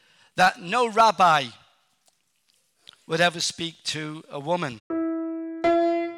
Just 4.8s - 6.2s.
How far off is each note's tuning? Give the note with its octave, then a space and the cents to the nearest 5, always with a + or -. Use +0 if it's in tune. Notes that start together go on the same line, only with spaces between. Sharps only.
E4 -15
E4 +45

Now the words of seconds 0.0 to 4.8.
that no rabbi would ever speak to a woman.